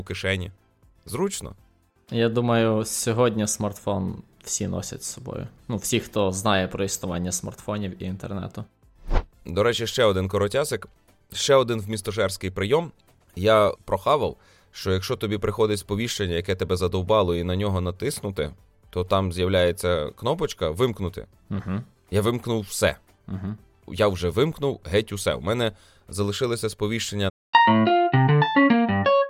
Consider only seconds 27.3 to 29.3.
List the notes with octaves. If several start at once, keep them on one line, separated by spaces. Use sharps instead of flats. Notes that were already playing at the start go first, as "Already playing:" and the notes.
A#5
A2
F4
C3
D3
A5
C#4
A#3
G2
C#5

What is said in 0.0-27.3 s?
кишені. Зручно. Я думаю, сьогодні смартфон всі носять з собою. Ну, всі, хто знає про існування смартфонів і інтернету. До речі, ще один коротясик, ще один вмістожерський прийом. Я прохавав, що якщо тобі приходить сповіщення, яке тебе задовбало, і на нього натиснути, то там з'являється кнопочка вимкнути. Угу. Я вимкнув все. Угу. Я вже вимкнув геть усе. У мене залишилося сповіщення